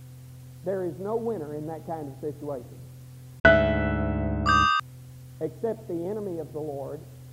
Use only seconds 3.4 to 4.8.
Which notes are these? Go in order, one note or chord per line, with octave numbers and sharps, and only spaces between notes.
D2 G#2 E5 F#6
D6 D#6 G6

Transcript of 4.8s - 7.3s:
except the enemy of the Lord